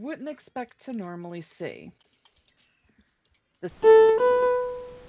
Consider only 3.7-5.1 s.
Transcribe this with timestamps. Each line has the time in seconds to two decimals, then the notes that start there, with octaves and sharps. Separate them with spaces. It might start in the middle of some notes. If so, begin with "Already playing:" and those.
3.84 A4
4.21 B4